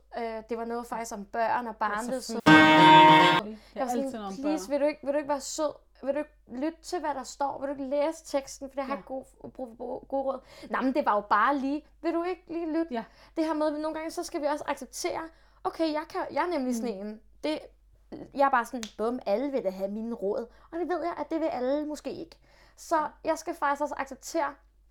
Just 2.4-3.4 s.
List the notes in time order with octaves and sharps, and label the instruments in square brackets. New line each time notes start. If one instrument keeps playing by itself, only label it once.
[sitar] D#3 [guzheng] D#4
[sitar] F3
D#3
F3